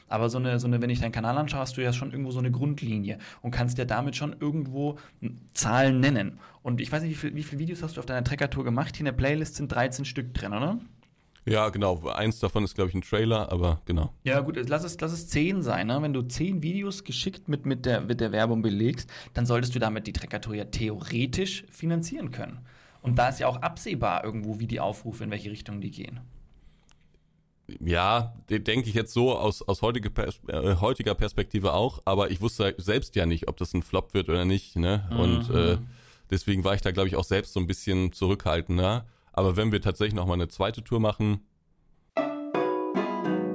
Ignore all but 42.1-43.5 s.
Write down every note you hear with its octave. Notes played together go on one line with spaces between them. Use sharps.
D4 E5
D#4 F#4 G#4 B4 C#5 F5
G3 B3 E4 F4 G#4 D#5
D#2 G#2 F#3 B3 D#4